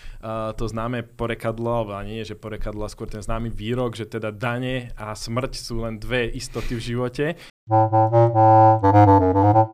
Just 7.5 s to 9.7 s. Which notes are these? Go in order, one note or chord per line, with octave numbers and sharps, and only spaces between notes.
A2
A2
A#2
A2
G2
G#2
G2
F#2
G2
G#2
A2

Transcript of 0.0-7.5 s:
uh, to známe porekadlo, alebo nie, že porekadlo, skôr ten známy výrok, že teda dane a smrť sú len dve istoty v živote.